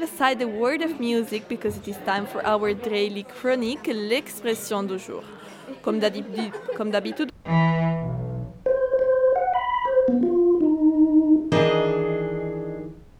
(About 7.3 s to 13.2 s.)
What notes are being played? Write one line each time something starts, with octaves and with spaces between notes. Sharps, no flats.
E3
B1
C5
C5
F#5
B5
C5
B3
F4
D#4
D#3 E3 D4 G#4 D#5